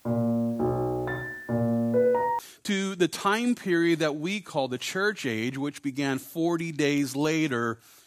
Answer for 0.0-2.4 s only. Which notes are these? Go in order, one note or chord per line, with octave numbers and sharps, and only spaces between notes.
A#2
B1
A6
A#2
B4
A#5